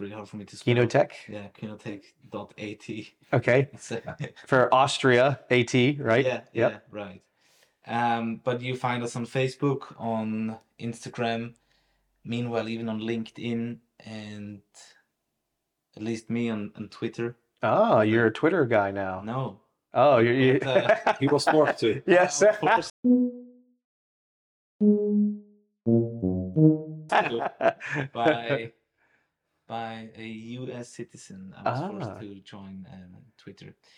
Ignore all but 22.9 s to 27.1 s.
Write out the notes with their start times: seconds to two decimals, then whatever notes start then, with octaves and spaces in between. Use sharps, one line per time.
23.05 B3
24.81 G#3
25.87 A#2
26.23 F#2
26.57 D#3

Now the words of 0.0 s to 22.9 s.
really hard for me to spell. Kynotec. Yeah, kynotec.at. Okay, It's, uh, for Austria, AT, right? Yeah, Yep. yeah, right. Um, but you find us on Facebook, on Instagram, meanwhile even on LinkedIn, and at least me on, on Twitter. Oh, you're a Twitter guy now. No, Oh, you're. You... But, uh, He was forced to. yes. Forced